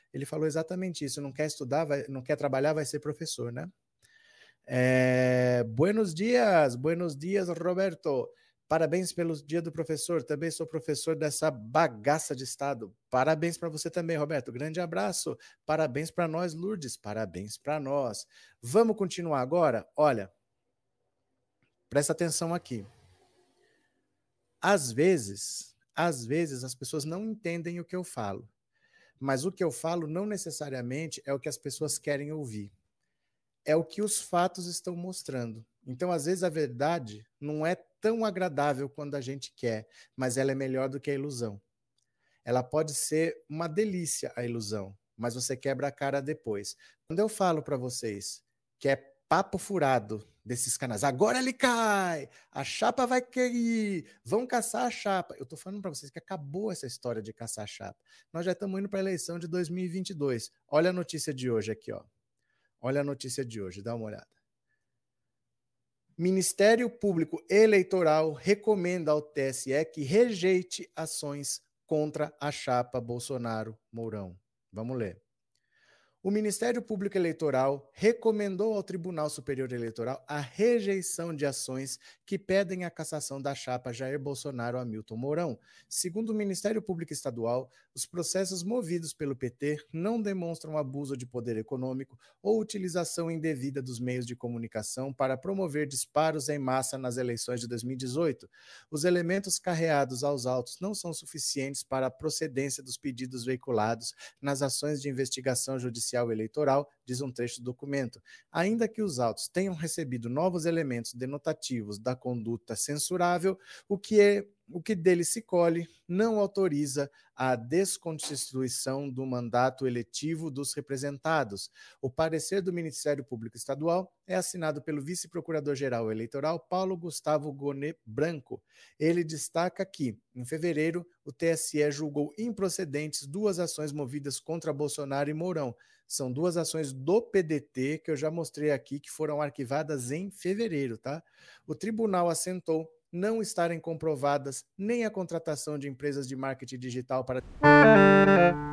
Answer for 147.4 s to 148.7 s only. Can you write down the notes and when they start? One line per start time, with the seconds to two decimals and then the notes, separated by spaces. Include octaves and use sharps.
147.63 D3 D4
147.83 A3
147.95 G3
148.26 G3
148.37 F3